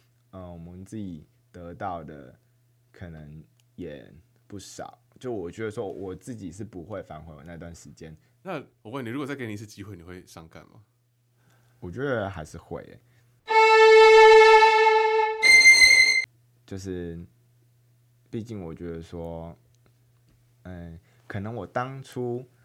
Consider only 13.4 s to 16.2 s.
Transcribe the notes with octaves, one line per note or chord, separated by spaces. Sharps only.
A4
C7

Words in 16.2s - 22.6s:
就是，毕竟我觉得说，嗯、欸，可能我当初